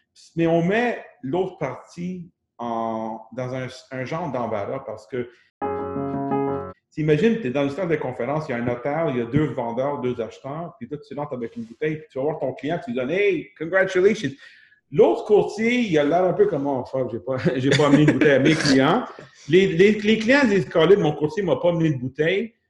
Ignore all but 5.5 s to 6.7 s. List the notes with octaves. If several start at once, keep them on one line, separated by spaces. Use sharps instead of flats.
F#2 G#4
F#2
C#3
C#3
C#3 G#4
F#2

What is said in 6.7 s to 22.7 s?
T'imagines, tu es dans une salle de conférence, il y a un notaire, il y a deux vendeurs, deux acheteurs, puis toi, tu rentres avec une bouteille, puis tu vas voir ton client, tu lui donnes Hey, congratulations! L'autre courtier, il a l'air un peu comme, oh, fuck, j'ai pas, j'ai pas amené une bouteille à mes clients. Les, les, les clients disent, Colin, mon courtier m'a pas amené de bouteille.